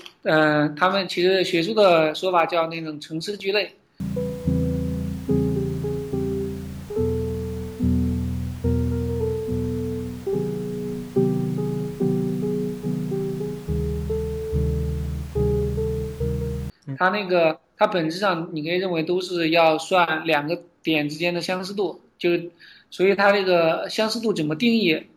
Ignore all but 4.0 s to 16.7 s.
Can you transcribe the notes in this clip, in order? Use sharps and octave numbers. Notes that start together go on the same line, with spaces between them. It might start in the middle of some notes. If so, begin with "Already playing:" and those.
Already playing: E2 C#3 E3 G3 C4
B4
E2 C#3 E3 G3 C4
E2 C#3 E3 G3 C4 G#4
G4
G#4
E2 C#3 E3 G3 C4 G4
G#4
E2 B2 F#3 B3 A4
E2 B2 F#3 B3
E2 B2 F#3 B3 A#4
A#4
A#4
A4
E2 B2 F#3 B3
G4
C3 D#3 F#3 B3 G#4
C3 D#3 F#3 B3 G4
G#4
C3 D#3 F#3 B3 G4
G#4
C3 D#3 F#3 B3 G#4
G4
G#4
D2 C3 D#3 G3 G#4
A4
D2 C3 D#3 G3
D2 C3 D#3 G3 G#4
A4
D2 C3 D#3 G3 A#4
A#4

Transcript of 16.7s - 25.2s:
它那个它本质上你可以认为都是要算两个点之间的相似度，就所以它这个相似度怎么定义？